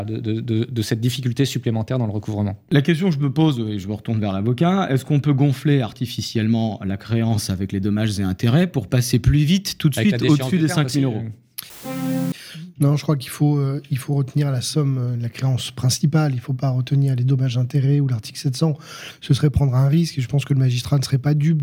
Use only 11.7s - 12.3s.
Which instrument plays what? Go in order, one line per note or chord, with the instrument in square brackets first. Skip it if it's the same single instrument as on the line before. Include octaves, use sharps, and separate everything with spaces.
[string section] C#3 F3 C4